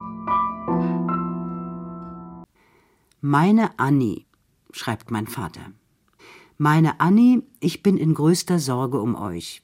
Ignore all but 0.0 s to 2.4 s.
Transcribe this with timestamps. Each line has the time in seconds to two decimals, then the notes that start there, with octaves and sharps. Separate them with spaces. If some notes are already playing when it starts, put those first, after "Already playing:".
Already playing: A2 F3 A3 B5 D6
0.27 B5 D6
0.68 F3 B3 E4 A5 C6
1.08 C6 E6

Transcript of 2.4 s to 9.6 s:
Meine Annie, schreibt mein Vater. Meine Annie, ich bin in größter Sorge um euch.